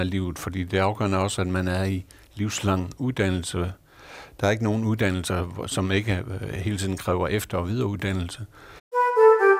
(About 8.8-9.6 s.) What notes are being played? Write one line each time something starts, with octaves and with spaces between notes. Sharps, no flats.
B4
A4
G4